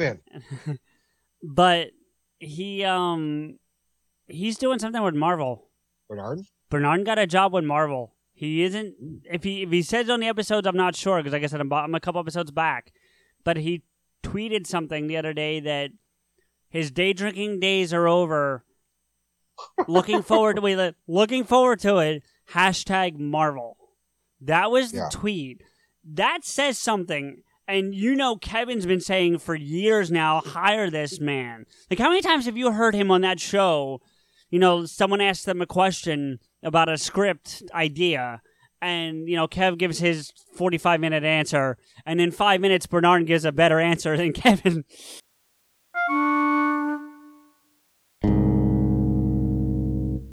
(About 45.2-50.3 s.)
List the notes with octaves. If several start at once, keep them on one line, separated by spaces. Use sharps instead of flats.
F5
D4 C#6
C2 G#2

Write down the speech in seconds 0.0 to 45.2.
Batman. But he um he's doing something with Marvel. Bernard, Bernard got a job with Marvel. He isn't. If he if he says on the episodes, I'm not sure because like I said, I'm, I'm a couple episodes back. But he tweeted something the other day that his day drinking days are over. looking forward to wait, looking forward to it. Hashtag Marvel. That was the Yeah. tweet. That says something. And you know, Kevin's been saying for years now, hire this man. Like, how many times have you heard him on that show? You know, someone asks them a question about a script idea, and, you know, Kev gives his 45 minute answer, and in five minutes, Bernard gives a better answer than Kevin.